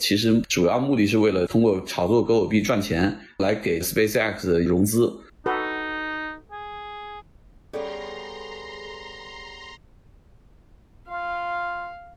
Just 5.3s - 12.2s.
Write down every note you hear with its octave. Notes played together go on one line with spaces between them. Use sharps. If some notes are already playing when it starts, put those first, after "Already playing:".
D#4 F#4 A4 B4
G#4
G3 B3 C#4 G#4 A4 A#5 C6
F4 F5